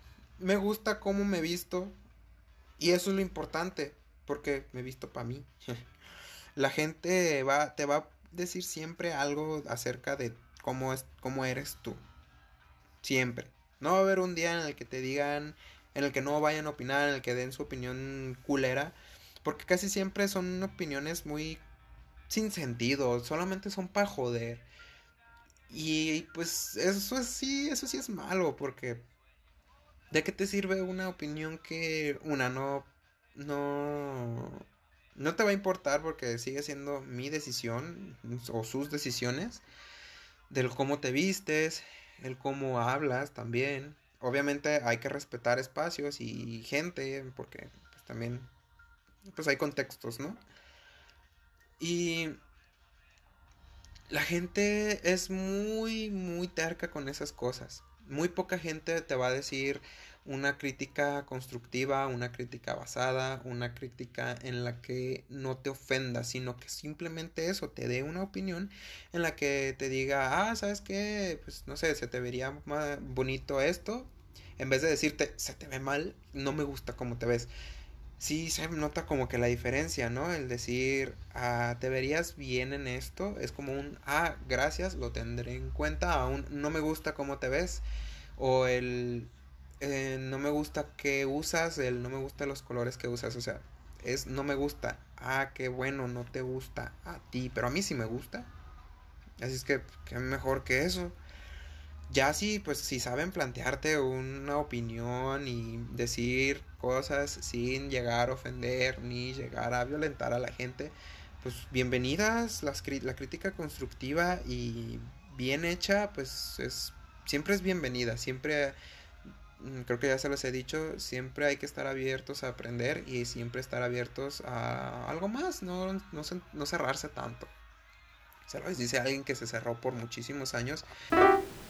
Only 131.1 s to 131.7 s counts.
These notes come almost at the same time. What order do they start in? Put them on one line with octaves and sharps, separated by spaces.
E4 F#4 G4